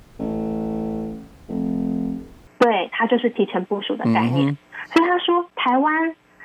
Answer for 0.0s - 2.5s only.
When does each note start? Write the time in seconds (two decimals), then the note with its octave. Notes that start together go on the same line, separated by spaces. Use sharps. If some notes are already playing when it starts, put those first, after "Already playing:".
0.19 A1
1.48 F1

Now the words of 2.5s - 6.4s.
对，它就是提前部署的概念。嗯、所以他说，台湾。